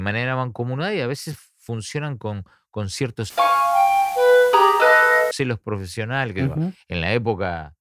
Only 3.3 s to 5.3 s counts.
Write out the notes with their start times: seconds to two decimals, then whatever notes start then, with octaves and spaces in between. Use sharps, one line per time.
3.38 F5 G#5 C#6
3.73 G5
4.15 B4
4.53 G4 G#4 A#5
4.80 A4 B4 D#5 F5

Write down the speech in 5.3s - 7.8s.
celos que Ujú. en la época